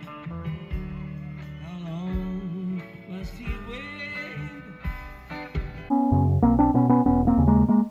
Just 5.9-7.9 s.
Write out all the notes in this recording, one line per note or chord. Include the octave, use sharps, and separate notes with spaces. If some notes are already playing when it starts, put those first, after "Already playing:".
Already playing: B3 C#4
F#2 C#3
B1 A#3 C4
C4 D4
B2 B3 C#4
B3 C#4
E1 B3 C#4
A#3 C4
D#2 C#3
G#3 A#3
G#3 A#3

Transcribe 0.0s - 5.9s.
How long must he wait?